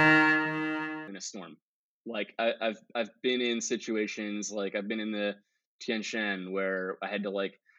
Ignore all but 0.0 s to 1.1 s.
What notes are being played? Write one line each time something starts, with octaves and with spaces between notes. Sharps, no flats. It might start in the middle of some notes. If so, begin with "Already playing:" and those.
Already playing: D#3
D#3